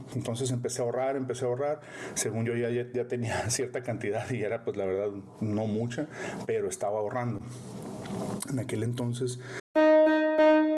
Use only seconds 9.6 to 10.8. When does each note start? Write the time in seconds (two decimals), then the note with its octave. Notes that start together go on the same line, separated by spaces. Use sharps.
9.76 D#4
10.07 D#4
10.38 D#4